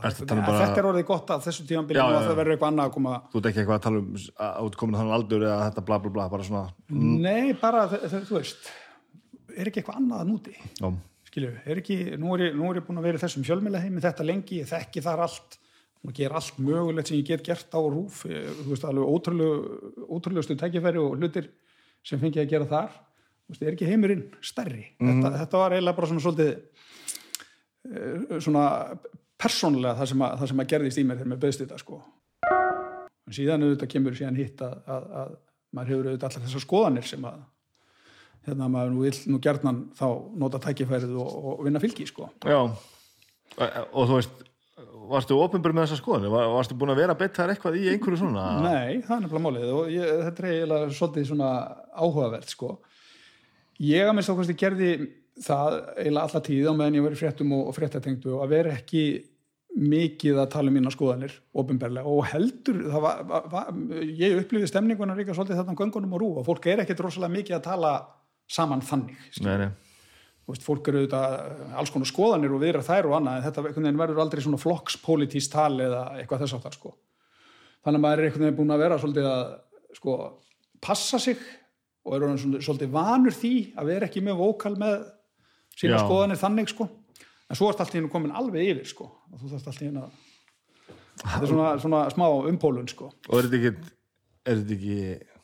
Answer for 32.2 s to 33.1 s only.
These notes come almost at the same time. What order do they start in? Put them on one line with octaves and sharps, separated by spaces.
F5 D#5 F#4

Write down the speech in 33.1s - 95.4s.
en síðan auðvitað kemur síðan hitt að, að, að maður hefur auðvitað allar þessar skoðanir sem að hérna maður nú vill nú gerðnan þá nota tækifærið og, og vinna fylgi sko. já. og þú veist varstu ofinbjörn með þessa skoðan Var, varstu búin að vera beitt þar eitthvað í einhverju svona Nei, það er nefnilega málið og ég, þetta er eiginlega svolítið svona áhugavert sko. Ég að minnst ákvæmst gerði það eiginlega alla tíð á meðan ég í fréttum og, og fréttatengdu og að vera ekki mikið að tala um mína skoðanir ofinberlega og heldur var, var, ég upplifði stemninguna líka svolítið þarna á göngunum og rú og fólk er ekkit rosalega mikið að tala saman þannig nei, nei. Veist, fólk eru auðvitað alls konar skoðanir og viðra þær og annað en þetta einhvern veginn verður aldrei svona flokkspolítís tal eða eitthvað þess áttar sko. þannig að maður er einhvern veginn búin að vera svolítið að sko, passa sig og er svona- svolítið vanur því að vera ekki með vókal með sína Já. skoðanir þannig sko. en svo ert allt í hennu komin alveg yfir sko. og þú þarft allt í hennu að þetta er svona, svona smá umpólun sko. og er þetta ekki er þetta ekki,